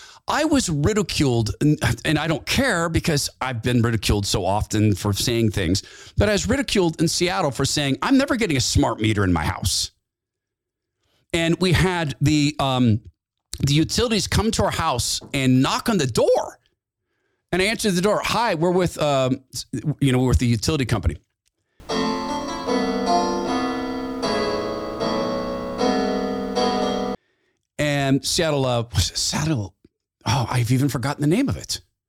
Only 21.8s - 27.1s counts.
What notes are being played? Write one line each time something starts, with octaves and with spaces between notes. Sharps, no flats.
A2 F3 A3 C4 D4
D4
E4
C2 B2 B3
D4 F4
C2 B2 B3
B1 A2 E3 E4 G#4
B1 A2 E3
C2 B2 G#3 B3
C2 B2 G#3 B3 E4
D4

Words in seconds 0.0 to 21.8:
I was ridiculed, and, and I don't care because I've been ridiculed so often for saying things, but I was ridiculed in Seattle for saying, I'm never getting a smart meter in my house. And we had the, um, the utilities come to our house and knock on the door. And I answered the door. Hi, we're with, um, you know, we're with the utility company.